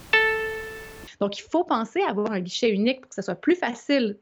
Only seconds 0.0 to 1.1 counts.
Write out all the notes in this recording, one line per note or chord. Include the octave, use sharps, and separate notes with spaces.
A4 A5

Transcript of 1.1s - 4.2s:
Donc, il faut penser à avoir un guichet unique pour que ce soit plus facile